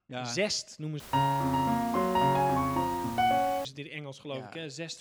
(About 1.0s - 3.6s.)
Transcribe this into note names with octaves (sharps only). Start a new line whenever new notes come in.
C#3 A#5
F2
A#5
A#3
F#3 C6
A#5
C#3
G#5
F2
C#6
F3 A#5
A#2
F#5
C#4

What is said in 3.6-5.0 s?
ze het in Engels, geloof ik. Hè? Zest